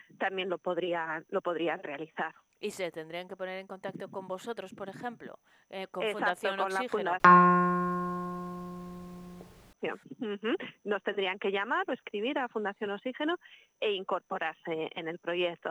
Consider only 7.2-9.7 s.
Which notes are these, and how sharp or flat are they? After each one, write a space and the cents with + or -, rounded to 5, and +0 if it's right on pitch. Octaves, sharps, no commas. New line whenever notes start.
F3 +30